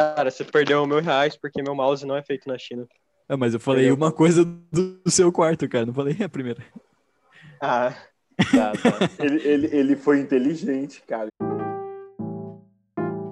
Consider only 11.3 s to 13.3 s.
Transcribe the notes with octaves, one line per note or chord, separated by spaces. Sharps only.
A2 E3 G3 G4
G#4
G4
A2 E3 G3
A2 E3 G3 F4